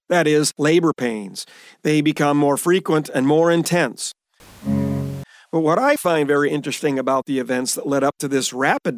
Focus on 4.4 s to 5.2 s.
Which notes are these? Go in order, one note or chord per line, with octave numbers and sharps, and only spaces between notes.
F#2 C#3 G#3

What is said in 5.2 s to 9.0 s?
But what I find very interesting about the events that led up to this rapid